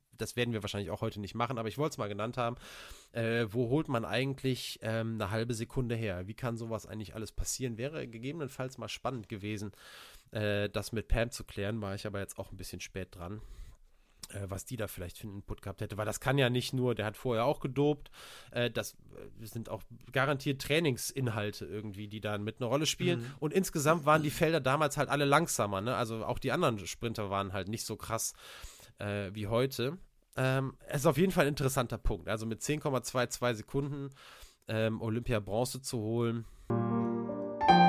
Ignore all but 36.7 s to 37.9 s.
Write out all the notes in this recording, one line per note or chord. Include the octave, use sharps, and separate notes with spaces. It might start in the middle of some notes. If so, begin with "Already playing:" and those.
Already playing: A#2 G3
A#3
D4
A5
F3 G5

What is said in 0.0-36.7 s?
das werden wir wahrscheinlich auch heute nicht machen, aber ich wollte es mal genannt haben. Äh, wo holt man eigentlich ähm, eine halbe Sekunde her? Wie kann sowas eigentlich alles passieren? Wäre gegebenenfalls mal spannend gewesen, äh, das mit Pam zu klären, war ich aber jetzt auch ein bisschen spät dran äh, was die da vielleicht für einen Input gehabt hätte, weil das kann ja nicht nur, der hat vorher auch gedopt, äh, das äh, sind auch garantiert Trainingsinhalte irgendwie, die dann mit einer Rolle spielen mhm. und insgesamt waren die Felder damals halt alle langsamer, ne? also auch die anderen Sprinter waren halt nicht so krass äh, wie heute. Ähm, ist auf jeden Fall ein interessanter Punkt, also mit 10,22 Sekunden ähm, Olympia Bronze zu holen,